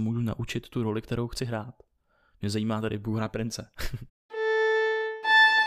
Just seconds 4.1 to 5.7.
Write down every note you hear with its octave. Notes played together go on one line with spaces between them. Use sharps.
A4
A5